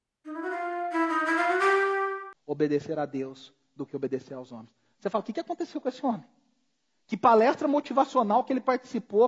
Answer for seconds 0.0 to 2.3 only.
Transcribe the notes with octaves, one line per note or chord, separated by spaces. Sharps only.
D#4
E4
F#4
F4
E4
D#4
E4
F4
F#4
G4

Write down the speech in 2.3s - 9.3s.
obedecer a Deus do que obedecer aos homens. Você fala, o que aconteceu com esse homem? Que palestra motivacional que ele participou